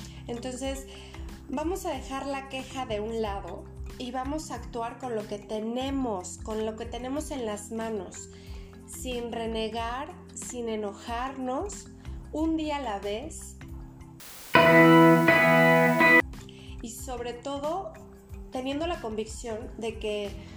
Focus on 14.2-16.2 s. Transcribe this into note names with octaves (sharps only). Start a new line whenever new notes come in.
E3 B3 E4 B4
E3 B3 E4 B4
B3 E4 B4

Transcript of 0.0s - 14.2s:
Entonces, vamos a dejar la queja de un lado y vamos a actuar con lo que tenemos, con lo que tenemos en las manos, sin renegar, sin enojarnos, un día a la vez